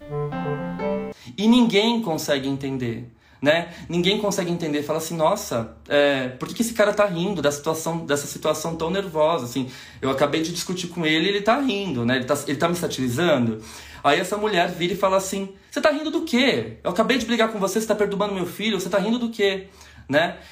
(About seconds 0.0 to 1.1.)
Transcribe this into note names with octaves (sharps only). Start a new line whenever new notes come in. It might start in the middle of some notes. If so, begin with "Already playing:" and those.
Already playing: D4
D3
F3 C4
D3
F3
G3 A4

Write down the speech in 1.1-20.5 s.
E ninguém consegue entender né? Ninguém consegue entender, fala assim, nossa, é, por que, que esse cara tá rindo da situação, dessa situação tão nervosa, assim? Eu acabei de discutir com ele ele tá rindo, né? Ele tá, ele tá me satirizando. Aí essa mulher vira e fala assim, você tá rindo do quê? Eu acabei de brigar com você, você tá perturbando meu filho, você tá rindo do quê? Né?